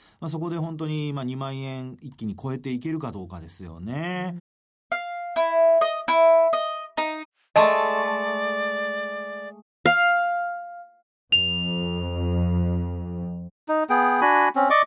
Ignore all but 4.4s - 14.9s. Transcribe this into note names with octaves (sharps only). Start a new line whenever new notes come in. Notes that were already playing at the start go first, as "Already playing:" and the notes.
F5
E4
D#5
E4
D#5
D#4
G#3 A3 D5 D#5 A5
F5
F2 F7
D#4
B3 G#4 G5
D4 F#4 G#5 B5
C4 C#4
D5 D#5 C#6 D6